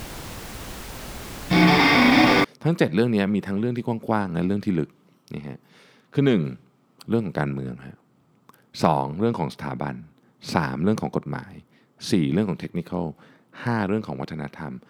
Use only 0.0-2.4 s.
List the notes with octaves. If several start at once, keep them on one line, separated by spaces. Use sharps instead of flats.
F3 D#4 F#4
C#4 D4 A4 F#5 A5
D3 D4 F#4 A4 G5 A#5
B3 C#4
B3 D4 D#4 C#5 F#5
D4 G4 A#4 B4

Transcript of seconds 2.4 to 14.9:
ทั้ง 7 เรื่องนี้มีทั้งเรื่องที่กว้างๆและเรื่องที่ลึก นี่ฮะคือ 1 เรื่องของการเมืองฮะ สองเรื่องของสถาบัน 3 เรื่องของกฎหมาย 4 เรื่องของเทคนิคอล 5 เรื่องของวัฒนธรรม